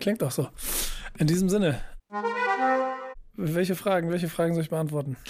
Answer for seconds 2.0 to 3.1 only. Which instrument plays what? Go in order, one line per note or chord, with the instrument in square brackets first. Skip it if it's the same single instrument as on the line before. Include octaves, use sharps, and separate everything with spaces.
[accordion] G#3
A#4
B4
G4
C4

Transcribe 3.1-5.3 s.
welche Fragen, welche Fragen soll ich beantworten?